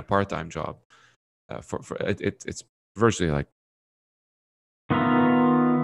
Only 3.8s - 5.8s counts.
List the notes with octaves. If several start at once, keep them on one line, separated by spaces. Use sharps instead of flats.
D#3 B3 F4 E5 A#5